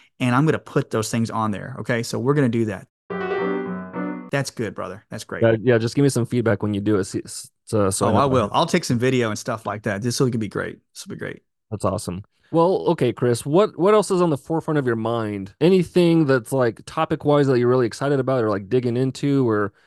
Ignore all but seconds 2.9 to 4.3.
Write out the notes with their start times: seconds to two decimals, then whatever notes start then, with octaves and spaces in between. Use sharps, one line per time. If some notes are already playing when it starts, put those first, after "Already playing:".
3.10 F#2 G4
3.20 F#4
3.30 G4
3.38 F#3 B3 D4
3.65 F#2
3.93 F#3 B3 D4